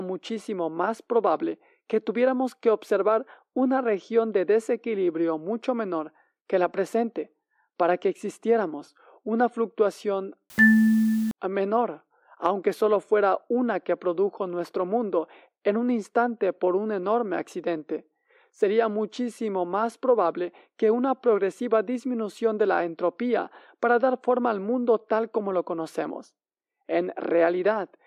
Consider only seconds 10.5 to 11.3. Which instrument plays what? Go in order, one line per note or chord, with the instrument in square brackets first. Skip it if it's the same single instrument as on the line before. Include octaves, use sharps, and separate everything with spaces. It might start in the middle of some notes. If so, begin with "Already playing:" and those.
[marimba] A3 A6